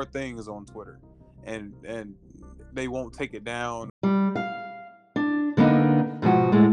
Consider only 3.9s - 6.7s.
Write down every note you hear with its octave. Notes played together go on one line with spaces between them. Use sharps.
G3
F5
D4
D3 A#3 B3 D4 D#4
G#2 B2 F3 F#4
A2 G#3 A3